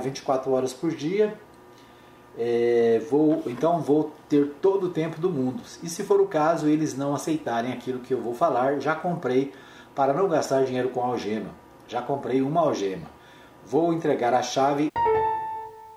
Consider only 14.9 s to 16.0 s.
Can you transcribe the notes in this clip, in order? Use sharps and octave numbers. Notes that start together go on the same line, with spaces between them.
A#5
A4
A5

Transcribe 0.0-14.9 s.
24 horas por dia, é, vou, então vou ter todo o tempo do mundo. E se for o caso, eles não aceitarem aquilo que eu vou falar, já comprei para não gastar dinheiro com algema. Já comprei uma algema. Vou entregar a chave